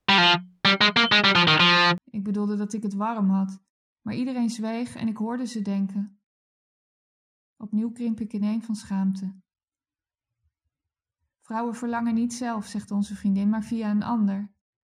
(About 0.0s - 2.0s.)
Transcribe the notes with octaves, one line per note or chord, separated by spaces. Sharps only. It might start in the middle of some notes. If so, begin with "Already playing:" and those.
G3
F3
G3
G#3
A#3
G#3
G3
F3
D#3
F3